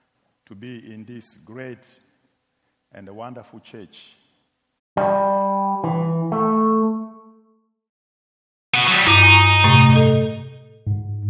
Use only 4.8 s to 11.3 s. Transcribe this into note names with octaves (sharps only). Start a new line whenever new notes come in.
G3
E3
A3
B3 F#4
F#3 G3
G2 D#4 E4 D6
G#5 A#5 C#6
A2 C3 A3
A4 D#5
G#2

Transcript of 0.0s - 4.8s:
to be in this great and wonderful church